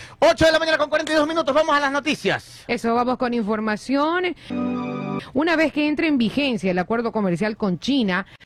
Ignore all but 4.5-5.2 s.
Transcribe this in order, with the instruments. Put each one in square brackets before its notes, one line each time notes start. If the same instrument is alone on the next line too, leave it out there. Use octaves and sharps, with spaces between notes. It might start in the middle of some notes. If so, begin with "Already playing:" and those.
Already playing: [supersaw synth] F#2 D3 G3 B3 D#6
D6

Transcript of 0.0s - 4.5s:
8 de la mañana con 42 minutos, vamos a las noticias. Eso, vamos con información.